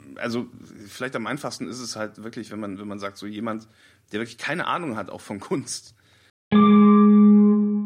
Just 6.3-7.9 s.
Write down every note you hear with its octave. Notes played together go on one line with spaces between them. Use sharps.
G#3 D6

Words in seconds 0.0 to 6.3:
also vielleicht am einfachsten ist es halt wirklich, wenn man, wenn man sagt, so jemand, der wirklich keine Ahnung hat, auch von Kunst,